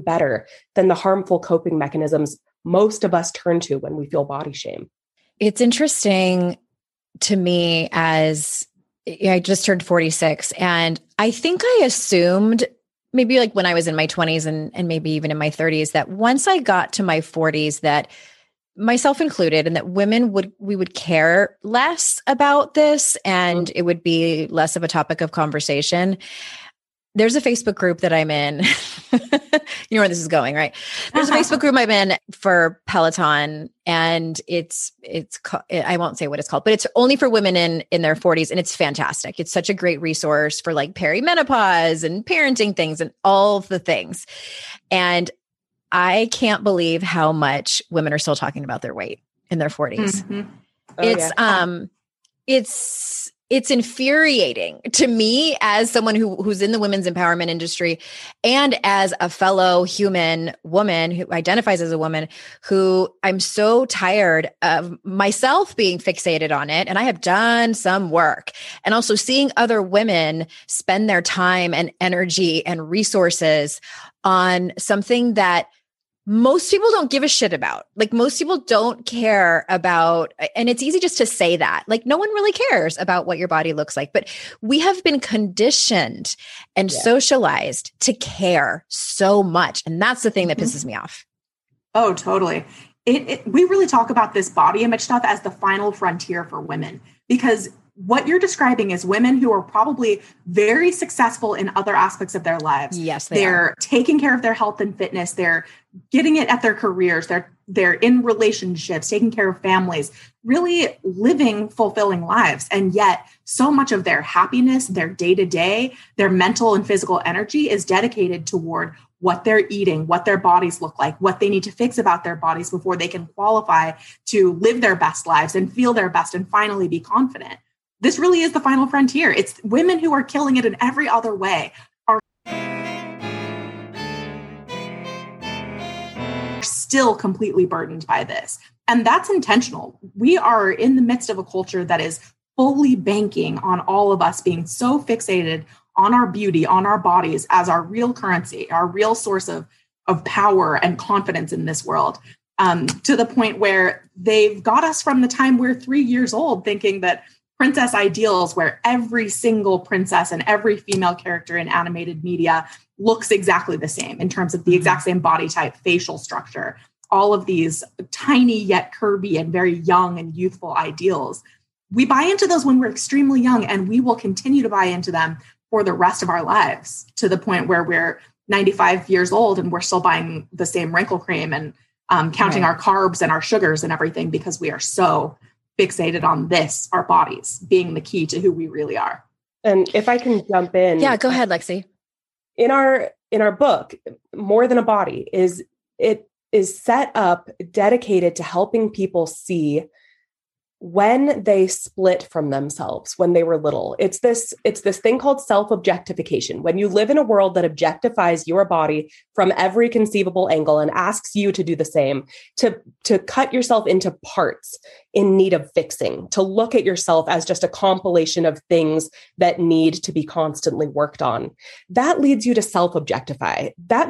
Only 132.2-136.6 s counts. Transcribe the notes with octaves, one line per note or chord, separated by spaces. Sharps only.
C3 G#3 B3 E4 F4 F5
F4 F5
A2 E3 G#3 D4 F4 G#4 G#5
D2 D3 G#3 A4 A5
C3 F3 G#3 B4 B5
C5 C6
E2 C3 G#3 A4 A5
F4 F5
E2 B2 A3 C4 E4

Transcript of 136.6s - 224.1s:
still completely burdened by this. And that's intentional. We are in the midst of a culture that is fully banking on all of us being so fixated on our beauty, on our bodies as our real currency, our real source of, of power and confidence in this world. Um, to the point where they've got us from the time we're three years old thinking that princess ideals where every single princess and every female character in animated media looks exactly the same in terms of the exact mm-hmm. same body type, facial structure, all of these tiny yet curvy and very young and youthful ideals. We buy into those when we're extremely young, and we will continue to buy into them for the rest of our lives to the point where we're 95 years old and we're still buying the same wrinkle cream and um, counting right. our carbs and our sugars and everything because we are so fixated on this, our bodies being the key to who we really are. And if I can jump in. Yeah, go ahead, Lexie. In our in our book, More Than a Body is it is set up dedicated to helping people see when they split from themselves when they were little. It's this it's this thing called self-objectification. When you live in a world that objectifies your body from every conceivable angle and asks you to do the same to to cut yourself into parts in need of fixing to look at yourself as just a compilation of things that need to be constantly worked on that leads you to self-objectify. That